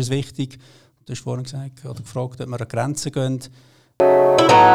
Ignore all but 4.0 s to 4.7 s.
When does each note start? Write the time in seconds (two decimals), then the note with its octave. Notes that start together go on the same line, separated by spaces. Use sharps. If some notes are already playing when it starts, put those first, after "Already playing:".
Already playing: C#3 F#3 A3 D#4
4.38 E4
4.49 A2 F#3 B3 D#4